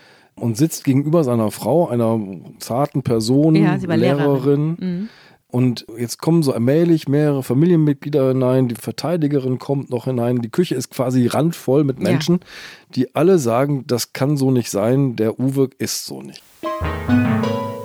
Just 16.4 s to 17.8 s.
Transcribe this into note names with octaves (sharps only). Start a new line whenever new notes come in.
E4 D#5 C6
E2 A2 D#3 D#4
G#2 B2 B3 F#5 F#6 D#7
A2 C3 D#3 F#3 G3 A3
A2 A#4 B4 C#5 B5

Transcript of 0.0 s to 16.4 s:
und sitzt gegenüber seiner Frau, einer zarten Person, ja, Lehrerin, Lehrerin. Mhm. Und jetzt kommen so allmählich mehrere Familienmitglieder hinein, die Verteidigerin kommt noch hinein, die Küche ist quasi randvoll mit Menschen, ja. die alle sagen, das kann so nicht sein, der Uwe ist so nicht.